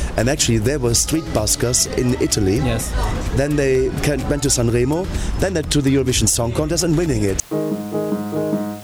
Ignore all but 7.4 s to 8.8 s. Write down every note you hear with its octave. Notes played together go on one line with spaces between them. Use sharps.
D#3 G#3
G#2
D#3 G#3
G#2
D#3 G#3
G#2